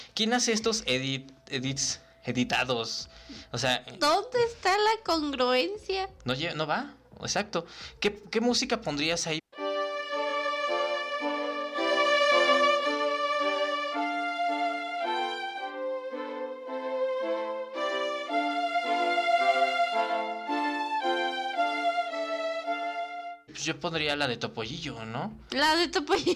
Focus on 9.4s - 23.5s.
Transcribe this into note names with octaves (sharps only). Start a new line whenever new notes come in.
D4 G4 D5
D4 A4
C4 F4 A4
B3 D4 A4
C4 E4 G4 D5
A3 C4 F4 A4
D4 A4 D5
D4 G4
D4 A4 F5
D4 A4
B3 F4 A4 G5
D4 G4 C5
B3 D4 A4
C4 E4 A4 C5
A3 E4 A4
C4 E4 G4 D5
D4 A4 F5
B3 D4 F4 A4
C4 G4
A3 C4 E4 A4
D4 F4 A4 A5
C4 F4 A4 G5
D4 A4 F5
D4 A4 E5
D4 A4 F5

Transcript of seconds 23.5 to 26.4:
Pues yo pondría la de Topollillo, ¿no? La de Topollillo.